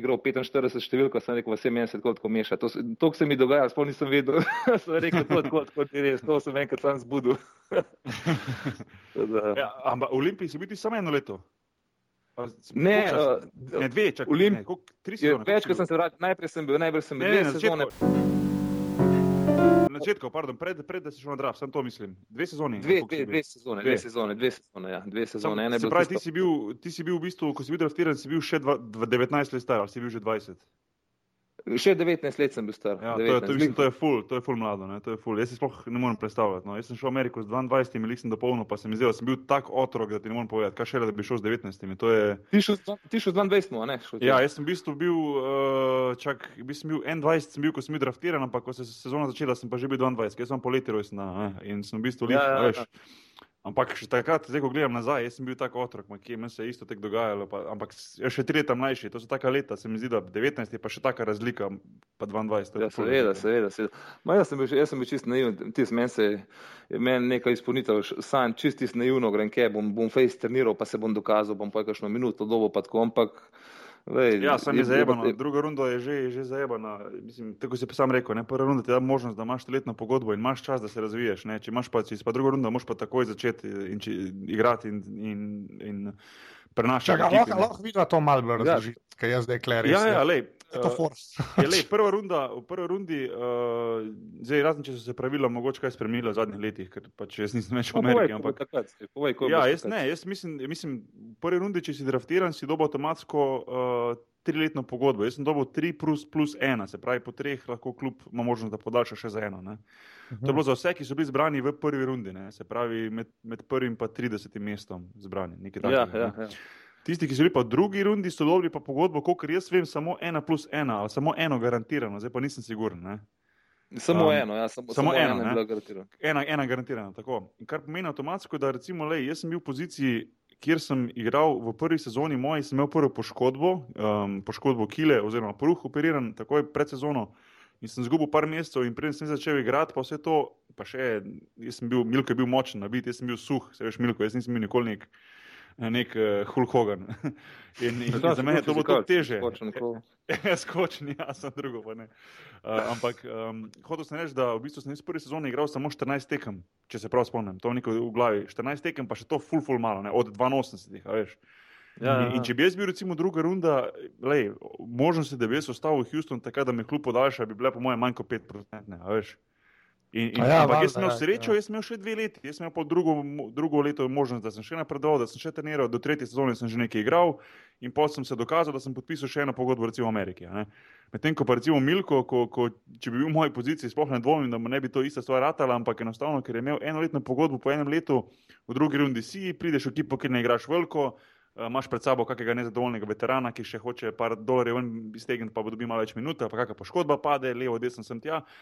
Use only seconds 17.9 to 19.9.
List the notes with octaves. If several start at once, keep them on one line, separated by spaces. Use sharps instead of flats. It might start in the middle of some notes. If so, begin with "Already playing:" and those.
G2 D3 F#3 B3
F#2 C#3 F#3
D4
F4
E4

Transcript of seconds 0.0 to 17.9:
igral 45 številko, sem rekel, vse meni se tako tako meša. To, to se mi dogaja, sploh nisem vedel, sem rekel, to tako tako ti res, to sem enkrat sam zbudil. ja, ampak v Olimpiji si biti samo eno leto. Ne, uh, ne dve, čakaj, Olimp... ne, koliko, tri sezone. Več, kot sem se vračal, najprej sem bil, najprej sem bil ne, dve ne, sezone.